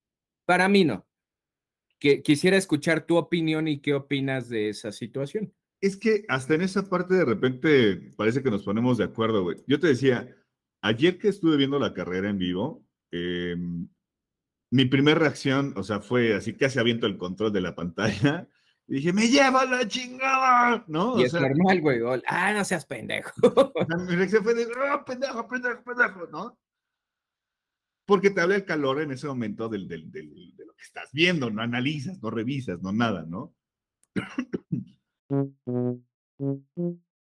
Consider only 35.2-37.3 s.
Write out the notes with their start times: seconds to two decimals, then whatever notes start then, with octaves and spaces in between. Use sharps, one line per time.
35.31 C#3
35.67 B2
36.40 C#3
36.77 F3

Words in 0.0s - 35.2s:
para mí no. Que, quisiera escuchar tu opinión y qué opinas de esa situación. Es que hasta en esa parte de repente parece que nos ponemos de acuerdo, güey. Yo te decía, ayer que estuve viendo la carrera en vivo, eh, mi primera reacción, o sea, fue así casi aviento el control de la pantalla. Y dije, me lleva la chingada, ¿no? Y es normal, güey. Ah, no seas pendejo. mi reacción fue de, oh, pendejo, pendejo, pendejo, ¿no? Porque te habla el calor en ese momento de lo que estás viendo, no analizas, no revisas, no nada, ¿no?